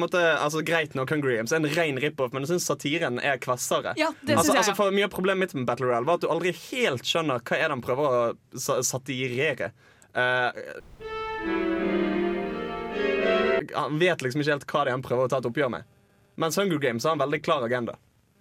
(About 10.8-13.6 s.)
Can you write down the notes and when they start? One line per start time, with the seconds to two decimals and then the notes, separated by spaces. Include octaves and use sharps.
11.01 A4
11.41 F#3 G3 E4
11.79 F3 G3 A#3 D#4 F4
12.40 A#3 A4
12.90 G3 A#3 C#4 G#4 C#5 D#5
13.20 G3 A3 F#4 A#4 C5 E5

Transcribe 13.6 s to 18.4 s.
han vet liksom ikke helt hva det er han prøver å ta et oppgjør med. Mens Hunger Games har en veldig klar agenda.